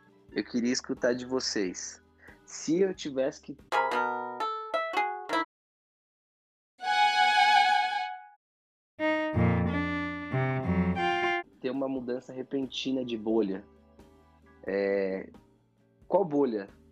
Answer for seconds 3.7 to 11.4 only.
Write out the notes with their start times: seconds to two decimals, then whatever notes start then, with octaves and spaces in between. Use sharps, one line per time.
3.72 C3 G#4 A#4 B5
3.91 B2 B3 A#4
4.40 A4
4.74 E5
4.93 F#4 G#4
5.29 D#3 E4
6.82 F#5 G#5
9.00 D#4
9.34 F2 A#2
9.69 D4
10.32 C3
10.64 F2 F#3
10.98 F4 G5